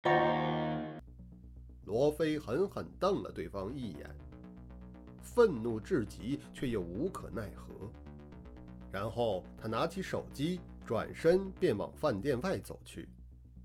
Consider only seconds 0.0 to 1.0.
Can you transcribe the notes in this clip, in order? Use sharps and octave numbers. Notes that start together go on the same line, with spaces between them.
D#2 F4 C5 D#5 F#5 A#5 C#6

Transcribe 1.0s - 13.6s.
罗非狠狠瞪了对方一眼，愤怒至极，却又无可奈何。然后他拿起手机，转身便往饭店外走去。